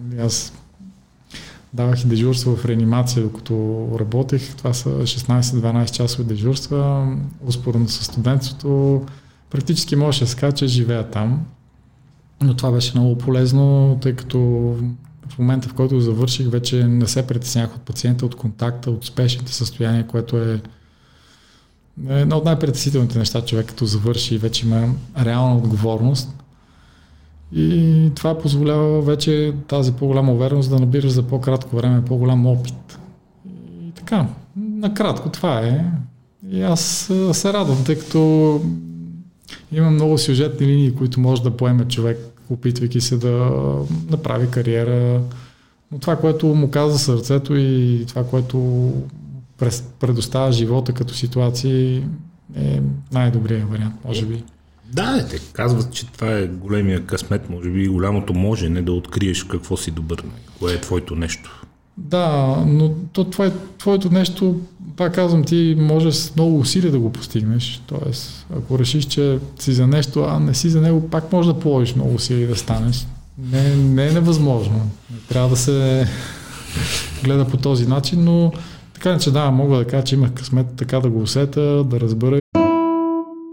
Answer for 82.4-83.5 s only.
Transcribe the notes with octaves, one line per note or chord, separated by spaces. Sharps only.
E4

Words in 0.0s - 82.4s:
аз давах и дежурства в реанимация, докато работех. Това са 16-12 часови дежурства. Успорно с студентството. Практически можеше да че живея там. Но това беше много полезно, тъй като в момента, в който завърших, вече не се притеснях от пациента, от контакта, от спешните състояния, което е едно от най-притеснителните неща, човек като завърши и вече има реална отговорност. И това позволява вече тази по-голяма увереност да набираш за по-кратко време по-голям опит. И така, накратко това е. И аз се радвам, тъй като има много сюжетни линии, които може да поеме човек, опитвайки се да направи кариера. Но това, което му каза сърцето и това, което предоставя живота като ситуации е най-добрият вариант, може би. Да, те казват, че това е големия късмет, може би голямото може, не да откриеш какво си добър, кое е твоето нещо. Да, но то, това е твоето нещо, пак казвам, ти можеш с много усилия да го постигнеш. Тоест, ако решиш, че си за нещо, а не си за него, пак може да положиш много усилия да станеш. Не, не е невъзможно. Трябва да се гледа по този начин, но така че да, мога да кажа, че имах късмет така да го усета, да разбера